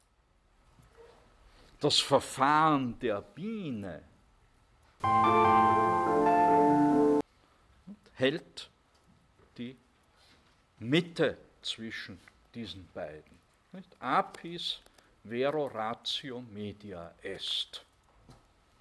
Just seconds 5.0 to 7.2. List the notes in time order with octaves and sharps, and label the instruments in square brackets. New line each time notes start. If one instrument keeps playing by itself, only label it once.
[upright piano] A2 [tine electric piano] G5 C6
[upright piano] A3 F4 A4 [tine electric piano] A5 D6
[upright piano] A2 [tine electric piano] G5 C6
[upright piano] A3 F4 A4
F3
A3 D4 F4 A4
[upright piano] F3 [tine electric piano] F5 A5
[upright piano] A3 D4 F4 A4
D3
A3 C4 A4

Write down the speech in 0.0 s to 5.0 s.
Das Verfahren der Biene